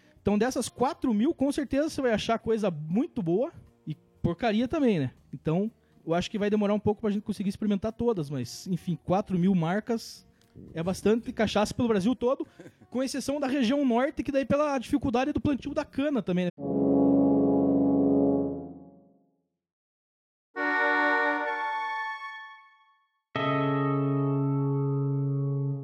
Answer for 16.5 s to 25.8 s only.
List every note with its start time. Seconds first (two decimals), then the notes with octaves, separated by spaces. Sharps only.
16.60 F2 C#3 E3 F#3 G#3 C#4
20.57 D4 F#4 A#4
21.46 A5 C#6
23.36 C#3 A4 D#5 E5